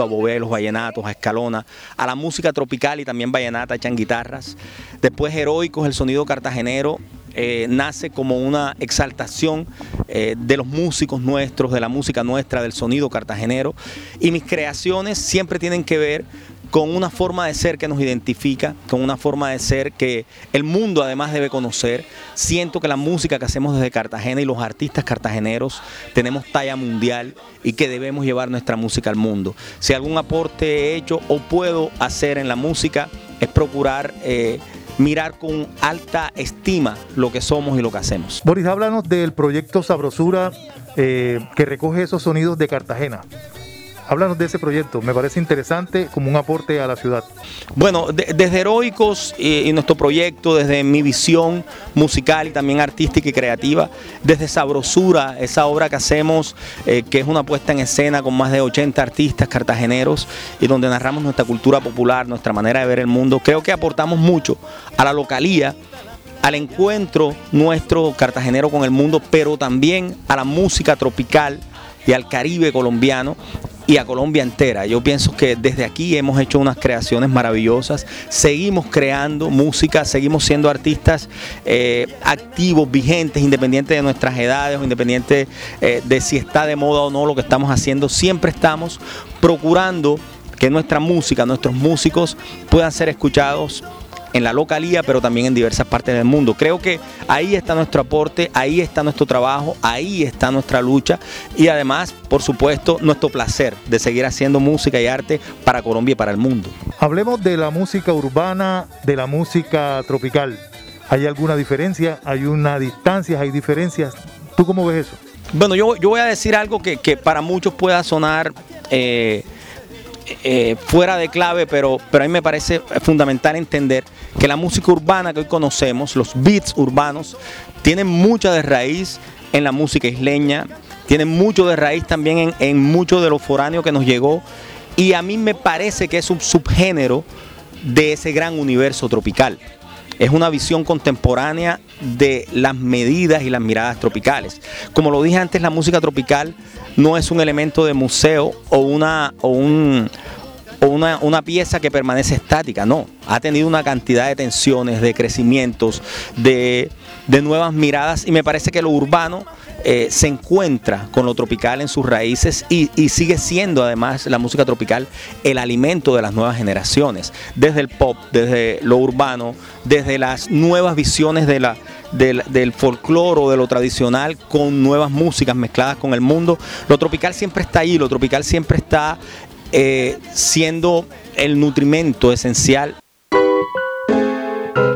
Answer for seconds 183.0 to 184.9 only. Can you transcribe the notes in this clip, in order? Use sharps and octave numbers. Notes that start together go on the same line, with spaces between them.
D#4 G4 B4 B5 C#6 B6
C5 F#6
A3 C4 G#4
C3 G#3 C4 B4 E6 F6